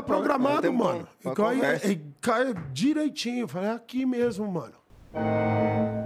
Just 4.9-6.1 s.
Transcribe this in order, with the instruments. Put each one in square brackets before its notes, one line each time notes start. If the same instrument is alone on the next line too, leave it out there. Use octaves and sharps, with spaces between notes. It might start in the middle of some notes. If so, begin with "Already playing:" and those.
[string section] A2 [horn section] C3 D#3 F#5 [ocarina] D#5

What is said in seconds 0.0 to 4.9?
programado, um mano. E cai, e cai direitinho. Falei, é aqui mesmo, mano.